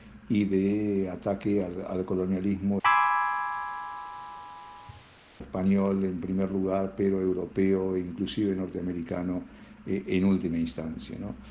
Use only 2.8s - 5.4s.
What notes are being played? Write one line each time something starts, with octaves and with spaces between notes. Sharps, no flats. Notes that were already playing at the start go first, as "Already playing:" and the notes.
G#5 B5 C6 D6 E6 G#6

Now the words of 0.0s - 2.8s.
y de ataque al, colonialismo